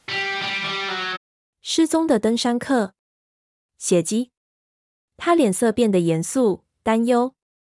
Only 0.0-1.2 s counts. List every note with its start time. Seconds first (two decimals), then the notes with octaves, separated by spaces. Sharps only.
0.09 G3
0.42 G3
0.65 G3
0.88 F#3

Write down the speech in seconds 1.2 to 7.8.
失踪的登山客，血迹。他脸色变得严肃、担忧。